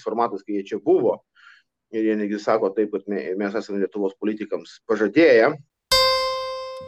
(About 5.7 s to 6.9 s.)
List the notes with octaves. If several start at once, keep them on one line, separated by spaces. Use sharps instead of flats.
C5